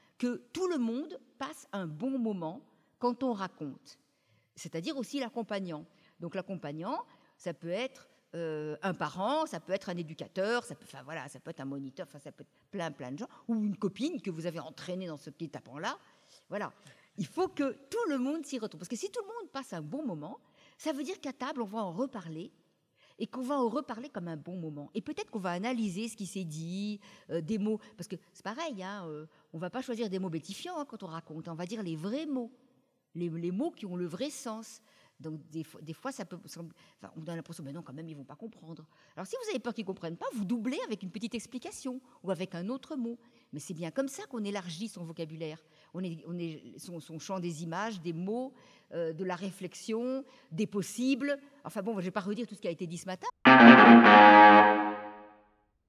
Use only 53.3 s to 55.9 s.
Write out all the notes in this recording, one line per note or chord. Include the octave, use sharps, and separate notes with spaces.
C3
A#2
C3
G#2
A#2
G#2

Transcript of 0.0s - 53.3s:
que tout le monde passe un bon moment quand on raconte, c'est-à-dire aussi l'accompagnant. Donc l'accompagnant, ça peut être euh, un parent, ça peut être un éducateur, ça peut, enfin voilà, ça peut être un moniteur, enfin ça peut être plein plein de gens, ou une copine que vous avez entraînée dans ce petit tapant là, voilà. Il faut que tout le monde s'y retrouve. Parce que si tout le monde passe un bon moment, ça veut dire qu'à table, on va en reparler et qu'on va en reparler comme un bon moment. Et peut-être qu'on va analyser ce qui s'est dit, euh, des mots, parce que c'est pareil, hein, euh, on va pas choisir des mots bétifiants hein, quand on raconte, on va dire les vrais mots, les, les mots qui ont le vrai sens. Donc des fois, ça peut sembler, enfin, on a l'impression, mais non, quand même, ils vont pas comprendre. Alors si vous avez peur qu'ils comprennent pas, vous doublez avec une petite explication ou avec un autre mot. Mais c'est bien comme ça qu'on élargit son vocabulaire. On est, on est son, champ des images, des mots, euh, de la réflexion, des possibles. Enfin bon, je vais pas redire tout ce qui a été dit ce matin.